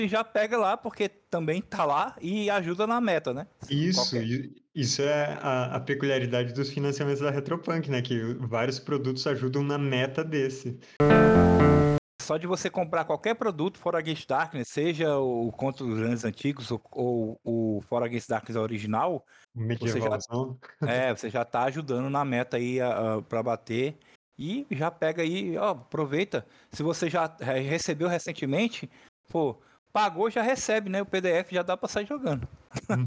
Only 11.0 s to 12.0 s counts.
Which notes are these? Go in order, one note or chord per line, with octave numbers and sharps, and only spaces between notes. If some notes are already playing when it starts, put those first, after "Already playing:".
Already playing: D3
F3 A3
F2
D3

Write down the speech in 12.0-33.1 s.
Só de você comprar qualquer produto fora Against Darkness, seja o Contra os Grandes Antigos ou, ou o Fora Against Darkness original, Medievalzão. é, você já tá ajudando na meta aí para bater. E já pega aí, ó, aproveita. Se você já re- recebeu recentemente, pô, pagou, já recebe, né? O PDF já dá pra sair jogando. Uhum.